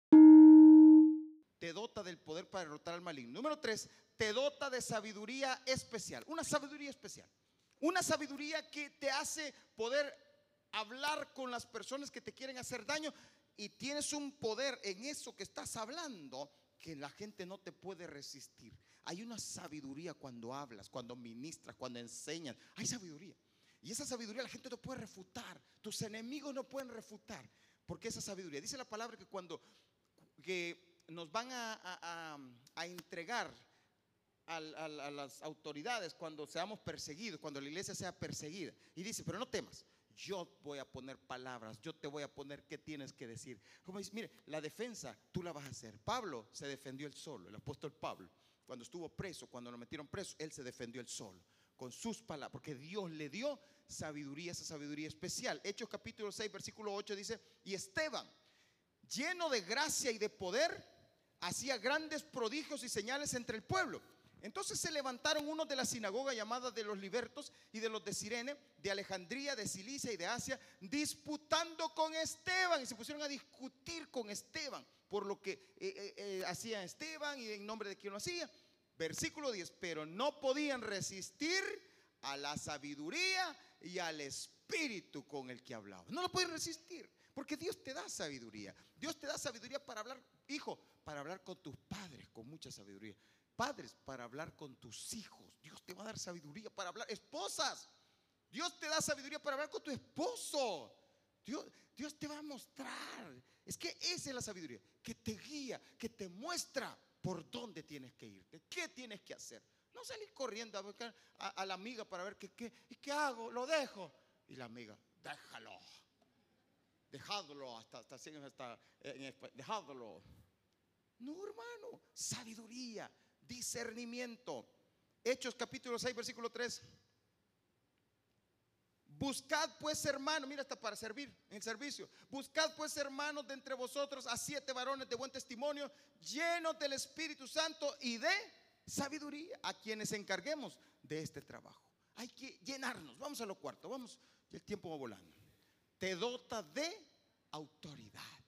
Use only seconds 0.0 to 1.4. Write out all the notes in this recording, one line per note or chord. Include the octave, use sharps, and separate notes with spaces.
D#4